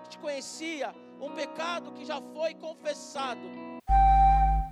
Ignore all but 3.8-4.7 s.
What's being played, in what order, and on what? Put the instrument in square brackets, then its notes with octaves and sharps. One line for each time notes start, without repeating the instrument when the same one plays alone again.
[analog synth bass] G#1 [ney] G5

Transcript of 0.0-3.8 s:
te conhecia, um pecado que já foi confessado,